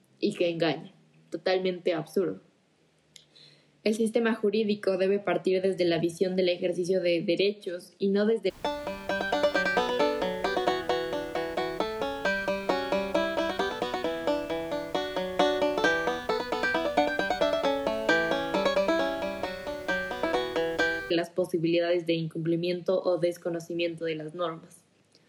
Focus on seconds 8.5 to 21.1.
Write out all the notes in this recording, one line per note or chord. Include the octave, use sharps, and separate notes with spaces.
D4 A5
G3
G3 G5
G5
D4 F#5
D5
F#3 G4
G4
B3 A4
B4
D4 A4
F#3
B3 G4
F#4
E3 F#4
E3 F#4
D4
E3 F#4
E3 F#4
A3 A4
C#4
G3 G4
G3
C#4 F#4
G3
G3 E4
G3 E4
F#4
B3 G4
A4
B3 F#4
F#4
E3 E4
D4
E3
D4
D4 F#4
F#3
D4 F#4
D4
A4
E3 G4
B3
B3 A4
B4
B3 A4
G4
B3 E4
D5
D4 F#5
G5
G3 G5
F#5
D4 E5
E5
C#4 A4
A3
E3 G4
C#4
G3 A4
C#5
G3 D5
E4
C#4
G3
F#3 F#4
D4
F#3 G4
B3
E4
E3 F#4
E3
E3 G4